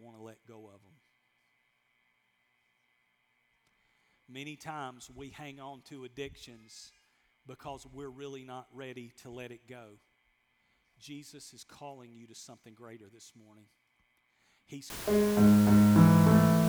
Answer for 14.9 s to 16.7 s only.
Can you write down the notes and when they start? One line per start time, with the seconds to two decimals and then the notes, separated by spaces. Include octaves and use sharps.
15.07 G#3
15.37 G#2
15.67 G#2
15.96 E3
16.26 A3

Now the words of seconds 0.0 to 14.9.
want to let go of them. Many times we hang on to addictions because we're really not ready to let it go. Jesus is calling you to something greater this morning. He's